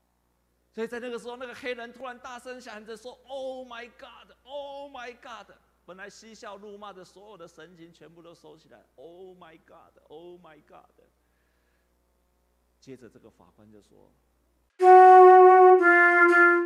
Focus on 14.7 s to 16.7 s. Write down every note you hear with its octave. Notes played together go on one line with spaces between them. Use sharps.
F#4
F4
F4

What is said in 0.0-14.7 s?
所以在那个时候，那个黑人突然大声响着说：“Oh my God! Oh my God!” 本来嬉笑怒骂的所有的神情全部都收起来。“Oh my God! Oh my God!” 接着这个法官就说。